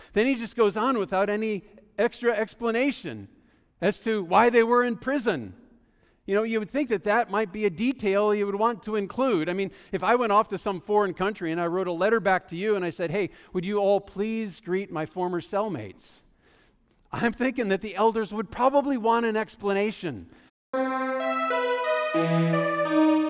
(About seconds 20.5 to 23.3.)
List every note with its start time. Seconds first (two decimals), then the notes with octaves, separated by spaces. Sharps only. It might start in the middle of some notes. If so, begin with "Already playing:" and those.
20.73 C4
21.20 E5
21.50 B4
21.84 D#5
22.14 E3
22.53 D5
22.85 D#4